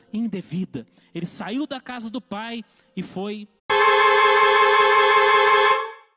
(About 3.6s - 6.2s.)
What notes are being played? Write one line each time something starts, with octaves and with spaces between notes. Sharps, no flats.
G#4 A4 C5 C#6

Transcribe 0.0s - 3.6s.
indevida. Ele saiu da casa do pai e foi